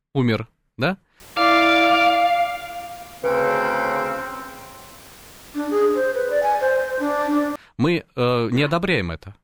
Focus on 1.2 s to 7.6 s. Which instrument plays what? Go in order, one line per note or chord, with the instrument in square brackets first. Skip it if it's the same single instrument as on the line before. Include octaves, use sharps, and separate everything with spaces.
[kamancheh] E4 D5 [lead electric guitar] F5 [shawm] D6
[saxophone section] D2 C#3 [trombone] C4 [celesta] B4
[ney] D4
G#4
C5
B4
D5
G#5
C5
D4
D4